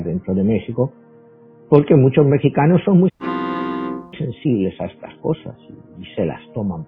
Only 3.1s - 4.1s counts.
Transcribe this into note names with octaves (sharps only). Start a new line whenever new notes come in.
C2 F3 B3
C2